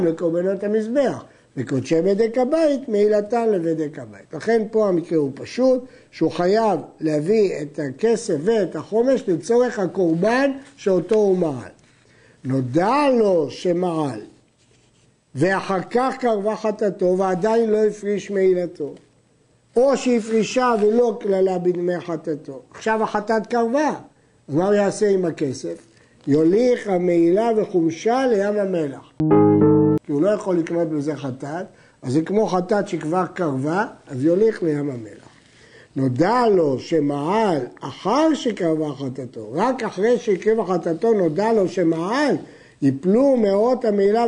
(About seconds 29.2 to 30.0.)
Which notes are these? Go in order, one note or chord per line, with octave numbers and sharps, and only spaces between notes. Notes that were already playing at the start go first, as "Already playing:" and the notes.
Already playing: D#3
G#2 G#4
D#3 A4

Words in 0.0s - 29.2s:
לקורבנות המזבח, וקודשי בדק הבית, מעילתם לבדק הבית. לכן פה המקרה הוא פשוט, שהוא חייב להביא את הכסף ואת החומש לצורך הקורבן שאותו הוא מעל. נודע לו שמעל, ואחר כך קרבה חטאתו ועדיין לא הפריש מעילתו. או שהפרישה ולא כללה בדמי חטאתו. עכשיו החטאת קרבה, מה הוא יעשה עם הכסף? יוליך המעילה וחומשה לים המלח,